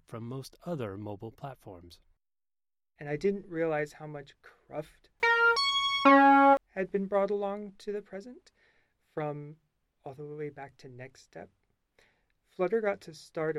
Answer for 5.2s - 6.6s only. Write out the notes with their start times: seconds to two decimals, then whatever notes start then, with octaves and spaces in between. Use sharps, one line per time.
5.23 A#4
5.56 C#6
6.05 C#4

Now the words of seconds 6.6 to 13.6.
had been brought along to the present from all the way back to NeXTSTEP. Flutter got to start